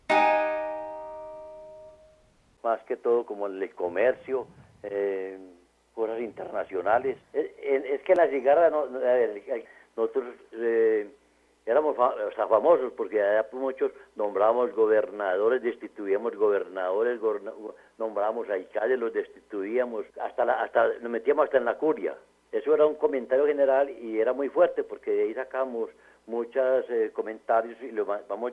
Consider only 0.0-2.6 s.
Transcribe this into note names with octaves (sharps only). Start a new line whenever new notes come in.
D#4 G4 F#5 G#5